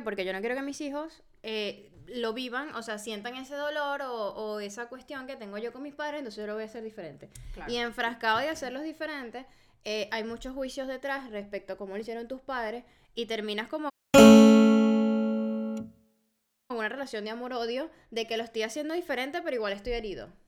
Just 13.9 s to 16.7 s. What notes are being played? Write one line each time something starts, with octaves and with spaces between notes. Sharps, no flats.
A3 C#4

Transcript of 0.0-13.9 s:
Porque yo no quiero que mis hijos eh, lo vivan, o sea, sientan ese dolor o, o esa cuestión que tengo yo con mis padres, entonces yo lo voy a hacer diferente. Claro. Y enfrascado de hacerlos diferentes, eh, hay muchos juicios detrás respecto a cómo lo hicieron tus padres y terminas como